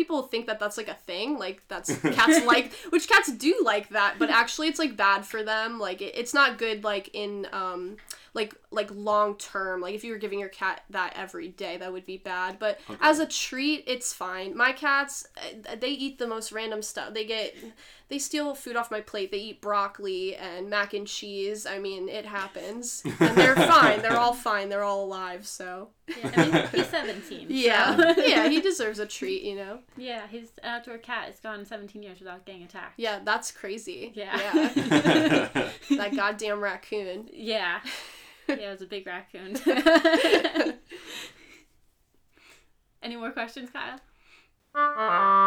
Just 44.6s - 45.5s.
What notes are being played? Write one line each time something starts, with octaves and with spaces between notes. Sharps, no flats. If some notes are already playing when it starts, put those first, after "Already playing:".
D4
A3
F3
G3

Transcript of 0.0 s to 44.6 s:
people think that that's like a thing. Like that's cats like, which cats do like that, but actually, it's like bad for them. Like, it, it's not good. Like in um, like like long term. Like if you were giving your cat that every day, that would be bad. But as a treat, it's fine. My cats, uh, they eat the most random stuff. They get they steal food off my plate. They eat broccoli and mac and cheese. I mean, it happens, and they're fine. They're all fine. They're all alive. So Yeah, I mean, he's 17. so- yeah, yeah, he deserves a treat. You know. yeah, his outdoor cat has gone 17 years without getting attacked. Yeah, that's crazy. Yeah. yeah. that goddamn raccoon. Yeah. Yeah, it was a big raccoon. Any more questions, Kyle?